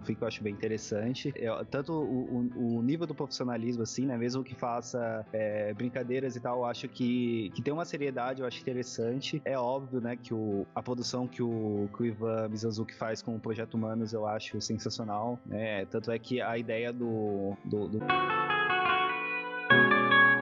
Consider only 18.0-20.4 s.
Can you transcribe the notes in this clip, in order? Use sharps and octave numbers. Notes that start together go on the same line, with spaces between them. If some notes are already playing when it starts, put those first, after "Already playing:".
Already playing: D3 F3 B3
F#4
A4
G#4
F#4
F4
F#4
B4
B2 G#3 C#4 G#4 C#5
D5
C#5